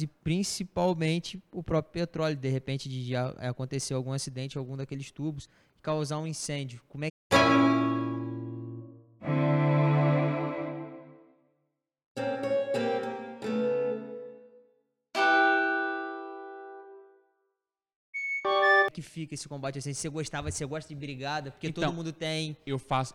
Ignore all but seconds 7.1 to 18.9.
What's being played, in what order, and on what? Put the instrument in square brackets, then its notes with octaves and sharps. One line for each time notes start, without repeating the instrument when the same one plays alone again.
[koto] A#2 C#4 E4 C#5 G#5
[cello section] D3 C4 E4
[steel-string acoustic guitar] A#3 C4 C#4
C#5
G3 A#3 C4 G4
A#3
C#3 A3 B3
[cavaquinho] E4 G4 A4 B4
[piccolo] C#7
[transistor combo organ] G4 D5 [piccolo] C#6
[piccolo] A6